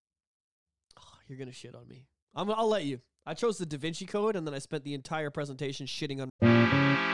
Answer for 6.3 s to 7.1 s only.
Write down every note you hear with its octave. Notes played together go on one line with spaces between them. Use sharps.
A#2 F3 A3 C#4 E4 G4
C#3